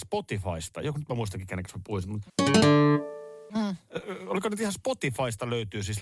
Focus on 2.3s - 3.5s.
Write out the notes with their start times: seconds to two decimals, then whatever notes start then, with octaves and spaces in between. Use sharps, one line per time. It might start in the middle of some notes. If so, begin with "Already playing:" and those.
2.39 C#4
2.46 C#3
2.54 A3
2.62 D3